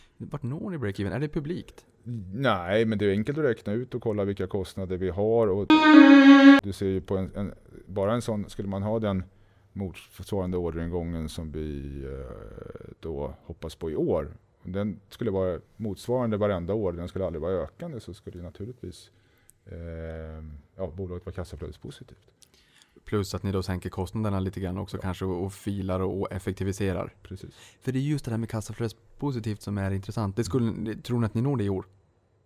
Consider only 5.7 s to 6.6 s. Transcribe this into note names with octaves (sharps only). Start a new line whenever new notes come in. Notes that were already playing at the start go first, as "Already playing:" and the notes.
Already playing: D#4
C#4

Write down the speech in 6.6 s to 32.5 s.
du ser ju på en, en bara en sån, skulle man ha den motsvarande orderingången som vi eh, då hoppas på i år. Den skulle vara motsvarande varenda år, den skulle aldrig vara ökande så skulle naturligtvis ja, bolaget var kassaflödespositivt. Plus att ni då sänker kostnaderna lite grann också ja. kanske och filar och effektiviserar. Precis. För det är just det här med kassaflödespositivt som är intressant. Det skulle, tror ni att ni når det i år?